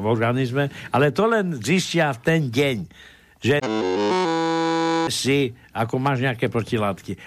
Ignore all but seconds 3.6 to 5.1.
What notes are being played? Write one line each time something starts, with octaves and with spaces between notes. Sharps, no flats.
C3
A2
F#2
G#2
F#3
E3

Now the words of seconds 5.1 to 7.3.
si, ako máš nejaké protilátky.